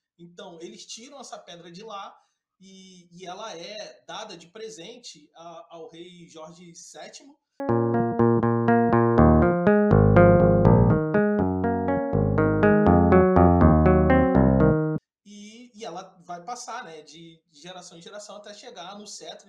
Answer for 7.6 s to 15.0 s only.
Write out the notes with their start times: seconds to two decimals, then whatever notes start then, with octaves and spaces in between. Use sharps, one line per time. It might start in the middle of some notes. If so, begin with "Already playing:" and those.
Already playing: C#4
7.69 A#2
7.94 A#3
8.19 A#2
8.43 A#2
8.68 A#3
8.93 A#2
9.18 D#2
9.42 F3
9.67 G#3
9.91 G#1
10.16 F3
10.40 G#1
10.65 A#1
10.90 D#3
11.14 G#3
11.39 F#2
11.64 A#3
11.88 C#4
12.13 G#1
12.38 D#3
12.63 G#3
12.86 F2
13.12 F#3
13.36 F2
13.61 D#2
13.86 F#3
14.10 C4
14.35 C2
14.60 D#3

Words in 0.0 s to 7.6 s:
Então, eles tiram essa pedra de lá e, e ela é dada de presente a, ao rei Jorge VII